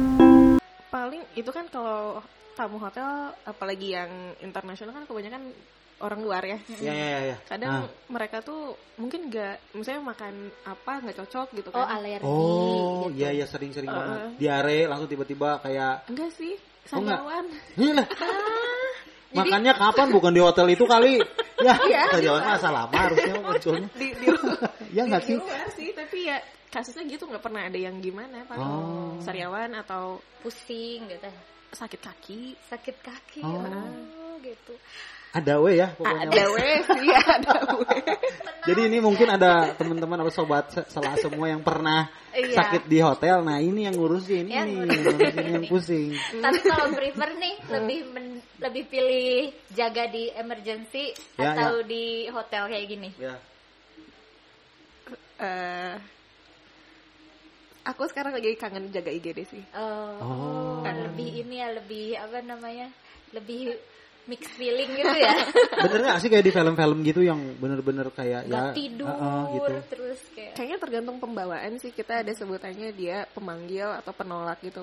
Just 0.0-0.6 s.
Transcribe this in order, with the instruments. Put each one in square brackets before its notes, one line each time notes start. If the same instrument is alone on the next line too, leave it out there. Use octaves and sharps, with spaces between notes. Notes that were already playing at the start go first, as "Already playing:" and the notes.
Already playing: [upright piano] C4
[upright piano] C4 [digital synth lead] E4